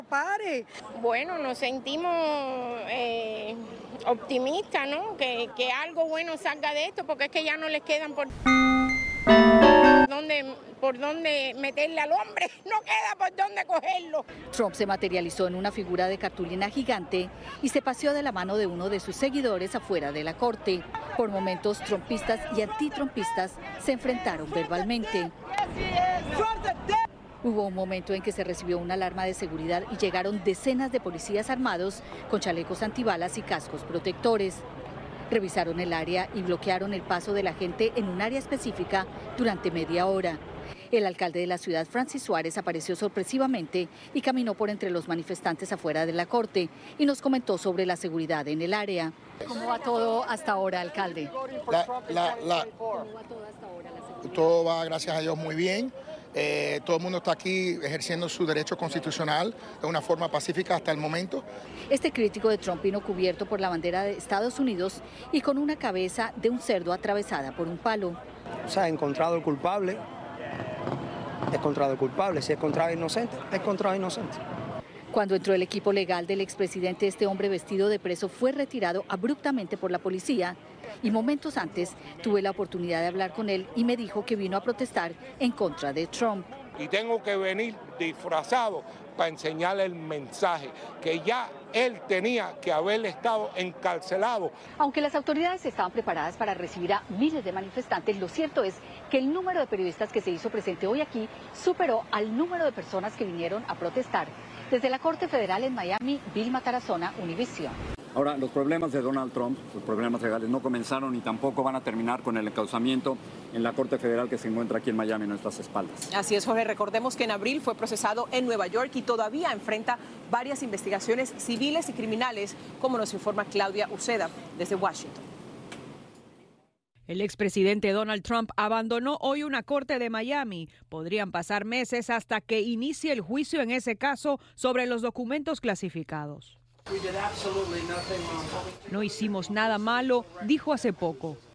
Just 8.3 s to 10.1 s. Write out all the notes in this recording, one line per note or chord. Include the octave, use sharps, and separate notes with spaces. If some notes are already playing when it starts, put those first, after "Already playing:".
C4 D#6 C7
C7
A3 A#3 G4 E5 B5 A6
D#4 F#4 C#5 D5 A5 A#5
C4 A5 G6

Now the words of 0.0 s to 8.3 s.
pare. Bueno, nos sentimos eh, optimistas, ¿no? Que, que, algo bueno salga de esto, porque es que ya no les quedan por